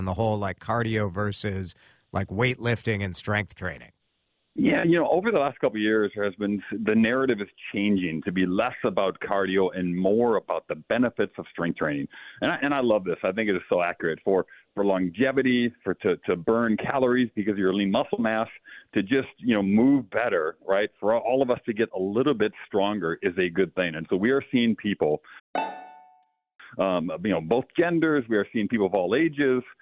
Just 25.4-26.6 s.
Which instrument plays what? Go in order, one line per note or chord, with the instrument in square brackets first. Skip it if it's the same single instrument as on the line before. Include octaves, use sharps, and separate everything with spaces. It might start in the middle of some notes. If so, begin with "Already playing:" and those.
[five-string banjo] F#5 A5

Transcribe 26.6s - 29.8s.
um, you know, both genders. We are seeing people of all ages